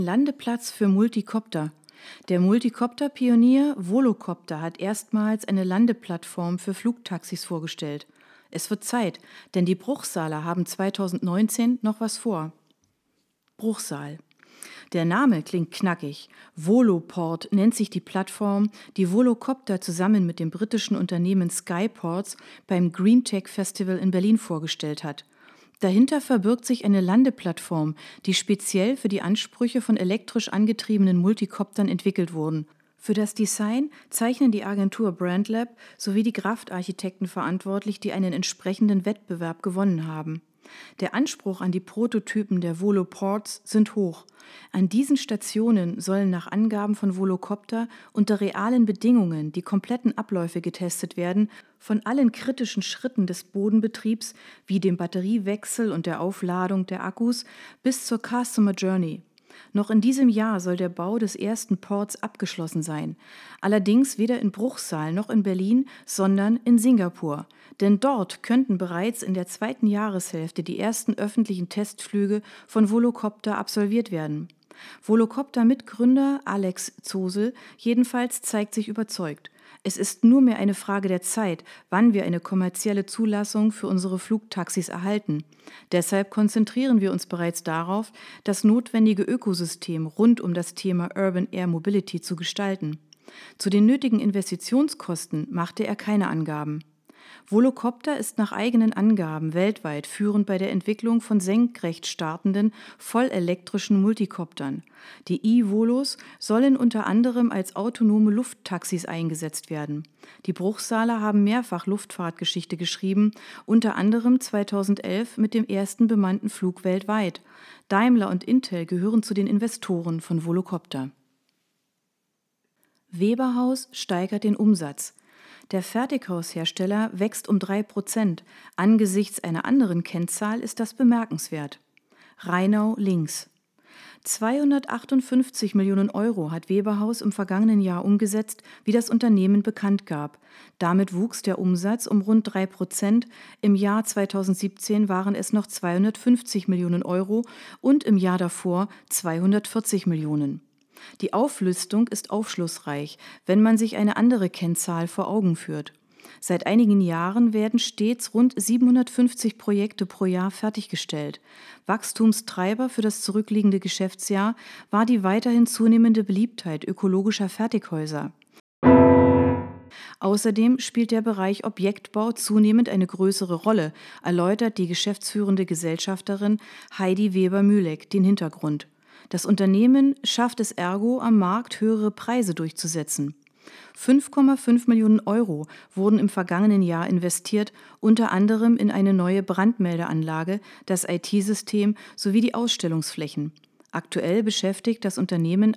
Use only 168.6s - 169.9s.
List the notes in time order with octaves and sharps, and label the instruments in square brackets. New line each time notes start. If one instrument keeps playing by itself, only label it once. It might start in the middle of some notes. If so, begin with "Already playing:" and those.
[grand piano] G1 F2 C3 B4 E5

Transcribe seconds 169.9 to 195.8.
Außerdem spielt der Bereich Objektbau zunehmend eine größere Rolle, erläutert die geschäftsführende Gesellschafterin Heidi Weber-Mühleck den Hintergrund. Das Unternehmen schafft es ergo, am Markt höhere Preise durchzusetzen. 5,5 Millionen Euro wurden im vergangenen Jahr investiert, unter anderem in eine neue Brandmeldeanlage, das IT-System sowie die Ausstellungsflächen. Aktuell beschäftigt das Unternehmen